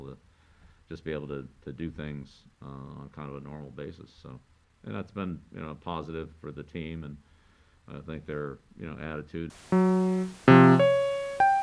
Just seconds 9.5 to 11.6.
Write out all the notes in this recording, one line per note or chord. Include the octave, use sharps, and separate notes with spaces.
F#3
C3 F3
C#5
G5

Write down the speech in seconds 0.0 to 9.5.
To just be able to, to do things uh, on kind of a normal basis. So and that's been you know positive for the team, and I think their you know attitude